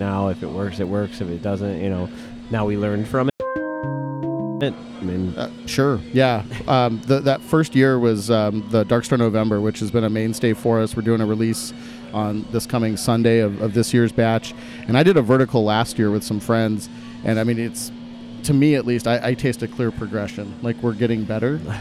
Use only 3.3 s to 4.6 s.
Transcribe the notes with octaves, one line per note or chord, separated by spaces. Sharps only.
C5
D#4
C#3
E4
G#3